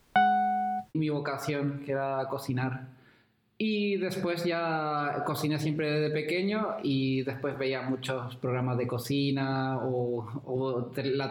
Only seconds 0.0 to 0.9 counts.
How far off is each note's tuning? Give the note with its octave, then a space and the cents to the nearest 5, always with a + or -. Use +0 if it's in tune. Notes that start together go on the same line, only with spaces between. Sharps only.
G#3 +0 F#5 +0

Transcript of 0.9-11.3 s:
mi vocación, que era cocinar. Y después ya cociné siempre desde pequeño y después veía muchos programas de cocina o, la